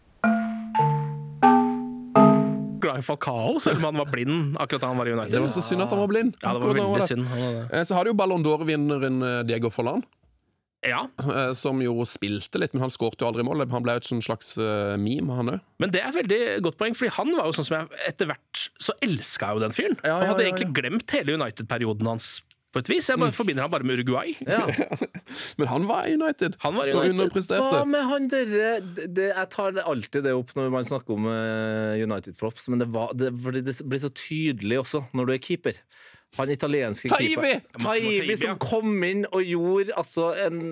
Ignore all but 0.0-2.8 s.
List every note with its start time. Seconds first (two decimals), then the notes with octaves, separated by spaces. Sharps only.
0.24 A3
0.75 D3 A5
1.43 B3 G#4 G5 A5 D6
2.16 D3 D#3 G#3 C4 G#4 A5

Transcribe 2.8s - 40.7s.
glad i Falcao, selv om han var blind akkurat da han var i United. Det var så synd at han var blind. Ja, det var veldig synd. Var det. Eh, Så har du jo Ballon d'Or-vinneren eh, Diego Forlan, Ja, eh, som jo spilte litt, men han skårte jo aldri mål. Han ble et sånn slags meme, han òg. Men det er veldig godt poeng, fordi han var jo sånn som jeg etter hvert så elska jo den fyren. Ja, ja, ja, hadde egentlig glemt hele United-perioden hans på et vis. Jeg bare forbinder han bare med Uruguay. Ja. Men han var United. Han var og United. underpresterte. Hva med han det, det, Jeg tar alltid det opp når man snakker om eh, United flops, men det, var, det, det blir så tydelig også når du er keeper. Han italienske Taibi! keeper Taibi som kom inn og gjorde altså en